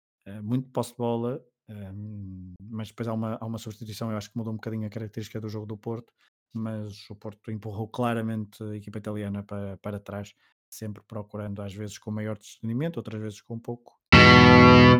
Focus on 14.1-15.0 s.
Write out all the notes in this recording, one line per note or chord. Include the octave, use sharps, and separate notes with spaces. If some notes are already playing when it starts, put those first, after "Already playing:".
E2 G#2 B2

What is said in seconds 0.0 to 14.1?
uh, muito posse de bola, um, mas depois há uma, há uma substituição, eu acho que mudou um bocadinho a característica do jogo do Porto, mas o Porto empurrou claramente a equipa italiana para, para trás, sempre procurando às vezes com maior discernimento, outras vezes com pouco,